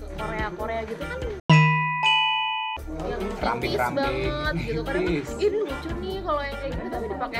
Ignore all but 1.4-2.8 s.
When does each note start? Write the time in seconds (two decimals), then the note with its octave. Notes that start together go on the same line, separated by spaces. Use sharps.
1.50 D#3 B5 B6 D#7 E7
2.03 A5 D#7 F#7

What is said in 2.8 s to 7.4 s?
yang tipis banget gitu Tipis. ini lucu nih kalau yang kayak gitu tapi dipakai